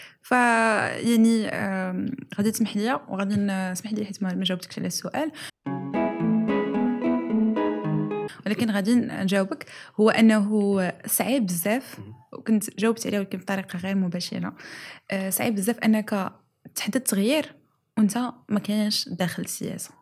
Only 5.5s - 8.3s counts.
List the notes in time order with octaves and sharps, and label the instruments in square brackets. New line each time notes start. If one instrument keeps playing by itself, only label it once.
[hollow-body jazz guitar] C#3 [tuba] F#3
[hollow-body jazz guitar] G#3 B3 E4
[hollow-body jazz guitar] E3 [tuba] A3
[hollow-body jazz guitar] G#3 C#4 G#4 B4
[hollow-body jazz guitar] G#3 [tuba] B3
[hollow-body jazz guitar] B3 E4 B4
[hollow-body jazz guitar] G#3 [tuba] A3
[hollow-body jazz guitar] D#4 G#4 B4
[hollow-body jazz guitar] D#3 [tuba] G#3
[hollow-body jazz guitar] G#4